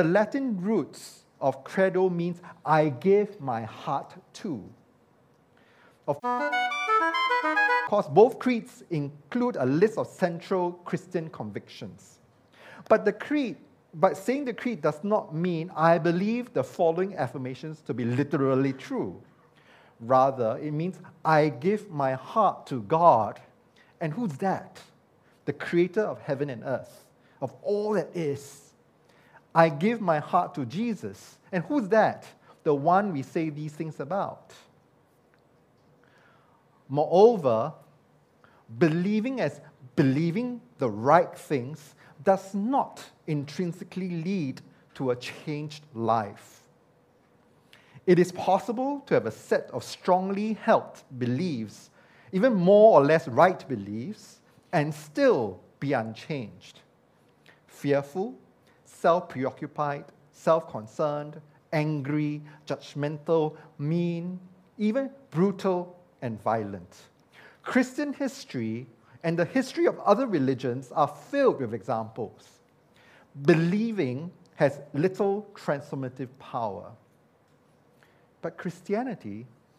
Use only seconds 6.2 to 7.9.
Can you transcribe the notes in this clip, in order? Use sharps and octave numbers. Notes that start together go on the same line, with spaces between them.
B3
D4
F#5
D6
A4
E4
C6
B4
D#4
G#5
B4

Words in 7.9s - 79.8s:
course, both creeds include a list of central Christian convictions. But the creed, but saying the creed does not mean I believe the following affirmations to be literally true. Rather, it means I give my heart to God. And who's that? The creator of heaven and earth, of all that is. I give my heart to Jesus. And who's that? The one we say these things about. Moreover, believing as believing the right things does not intrinsically lead to a changed life. It is possible to have a set of strongly held beliefs, even more or less right beliefs, and still be unchanged. Fearful, self preoccupied, self concerned, angry, judgmental, mean, even brutal and violent. Christian history and the history of other religions are filled with examples. Believing has little transformative power. But Christianity,